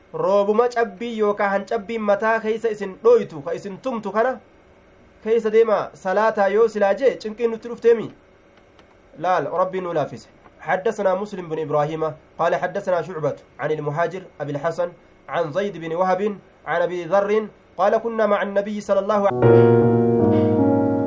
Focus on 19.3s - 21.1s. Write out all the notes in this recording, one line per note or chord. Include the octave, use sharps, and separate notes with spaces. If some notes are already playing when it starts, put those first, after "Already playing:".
Already playing: B2
A#2 A#4
A#2
G#2
C#4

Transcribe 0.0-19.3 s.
roobuma cabbii yookaa hancabbiin mataa keeysa isin dhoytu ka isin tumtu kana keeysa deemaa salaataa yoo silaa jee cinqiin nutti dhufteemi laal rabbiin nu laaffise حدثنا مسلم بن إبراهيم قال حدثنا شعبة عن المهاجر أبي الحسن عن زيد بن وهب عن أبي ذر قال كنا مع النبي صلى الله